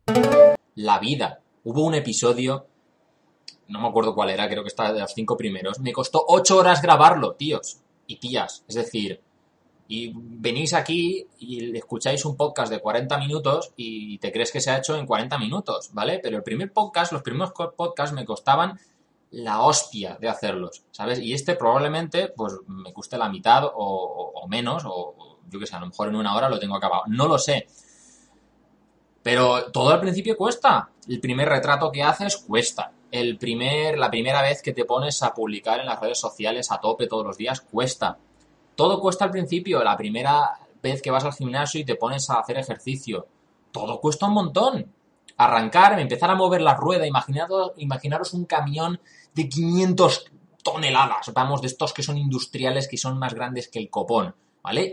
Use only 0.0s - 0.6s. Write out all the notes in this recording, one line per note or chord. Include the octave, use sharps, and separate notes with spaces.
A3
B3
C#4
D4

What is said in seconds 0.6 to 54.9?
la vida. Hubo un episodio no me acuerdo cuál era, creo que está de los cinco primeros, me costó ocho horas grabarlo, tíos y tías. Es decir, y venís aquí y escucháis un podcast de 40 minutos y te crees que se ha hecho en 40 minutos, ¿vale? Pero el primer podcast, los primeros podcasts me costaban la hostia de hacerlos, ¿sabes? Y este probablemente, pues, me cueste la mitad o, menos, o, yo qué sé, a lo mejor en una hora lo tengo acabado. No lo sé. Pero todo al principio cuesta. El primer retrato que haces cuesta el primer, la primera vez que te pones a publicar en las redes sociales a tope todos los días cuesta. Todo cuesta al principio, la primera vez que vas al gimnasio y te pones a hacer ejercicio. Todo cuesta un montón. Arrancar, empezar a mover la rueda, imaginaros un camión de 500 toneladas, vamos, de estos que son industriales, que son más grandes que el copón, ¿vale?